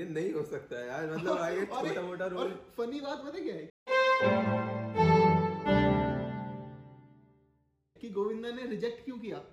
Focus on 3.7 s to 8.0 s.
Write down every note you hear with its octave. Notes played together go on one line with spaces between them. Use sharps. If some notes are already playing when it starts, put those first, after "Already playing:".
C5
A2 G3
F#2 E3 G3 A4
D2 C3 G3 D4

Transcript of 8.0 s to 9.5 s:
कि गोविंदा ने रिजेक्ट क्यों किया?